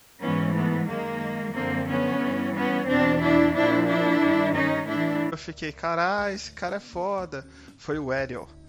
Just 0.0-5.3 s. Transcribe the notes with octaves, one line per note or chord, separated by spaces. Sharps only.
G#2 E3 B3 C#4
A3 B3
F#2 D#3 G#3 A#3
F#2 D3 F3 A#3 C4
B3 C#4
G2 E3
B3 C#4
E2 B2 C4 D4
D4 E4
A#2 F3 D4 E4
D4 E4
G2 D#3
C#4 D#4
A2 E3 D4 E4